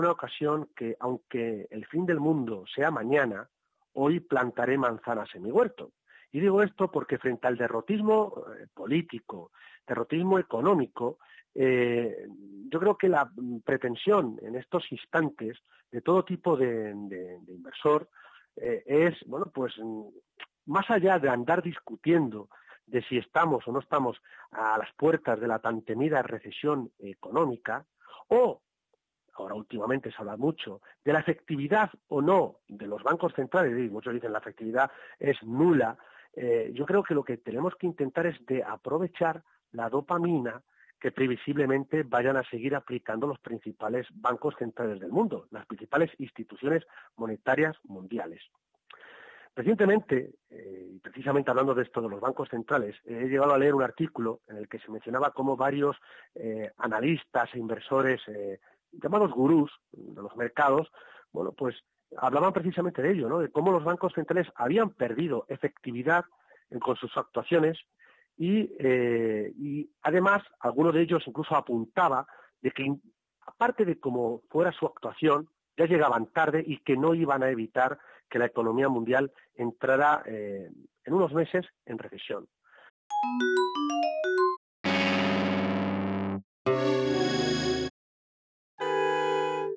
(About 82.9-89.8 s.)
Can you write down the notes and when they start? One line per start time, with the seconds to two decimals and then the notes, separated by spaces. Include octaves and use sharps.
83.10 G#5
83.23 B3
83.40 F#4
83.57 B5
83.75 D4
83.90 F5
84.03 D#5
84.24 F#4
84.38 C6
84.85 G2 C#4
86.66 C3 D4 C#5
87.00 D#2 F#4 G#6
88.80 D#3 G4 A4 B4 G#5